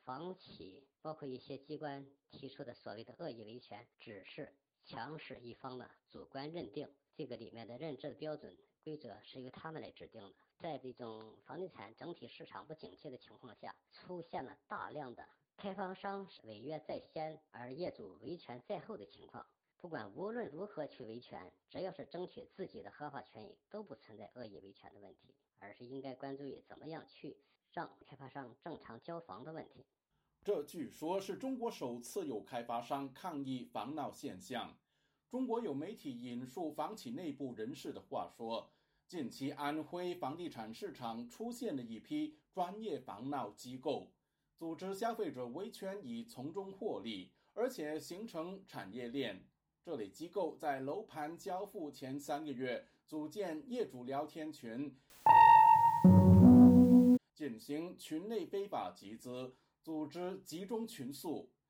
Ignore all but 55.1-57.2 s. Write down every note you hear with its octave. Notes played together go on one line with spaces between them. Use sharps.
A5 A#5
G2 F#3
B3